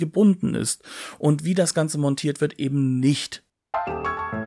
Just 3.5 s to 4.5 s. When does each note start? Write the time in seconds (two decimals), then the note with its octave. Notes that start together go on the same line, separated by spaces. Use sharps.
3.74 E5 F5 G5 A5 C6 D#6
3.87 D#1 G4 E7
4.04 C#6 E6 F6 G#6
4.17 A5 C#6
4.32 A2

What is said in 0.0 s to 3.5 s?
gebunden ist und wie das Ganze montiert wird, eben nicht